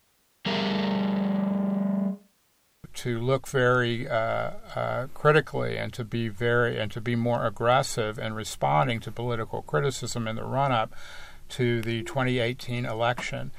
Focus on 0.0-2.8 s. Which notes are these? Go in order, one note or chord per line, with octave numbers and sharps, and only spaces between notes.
G3 A3 G#4 A#4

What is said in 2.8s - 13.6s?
to look very uh, uh, critically and to be very and to be more aggressive in responding to political criticism in the run up To the 2018 election